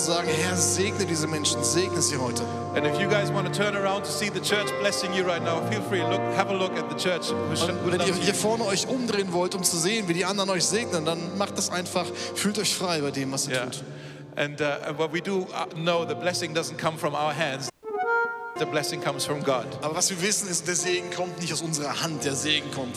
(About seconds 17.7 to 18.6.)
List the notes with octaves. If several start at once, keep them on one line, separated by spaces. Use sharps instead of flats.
A4
G#4
F#5
A#4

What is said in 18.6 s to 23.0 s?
The blessing comes from God. Aber was wir wissen ist, der Segen kommt nicht aus unserer Hand, der Segen kommt